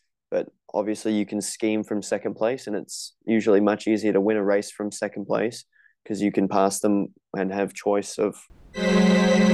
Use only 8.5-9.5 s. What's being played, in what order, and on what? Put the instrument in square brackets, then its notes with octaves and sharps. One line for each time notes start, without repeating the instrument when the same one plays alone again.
[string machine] F#3 G#3 C5 B6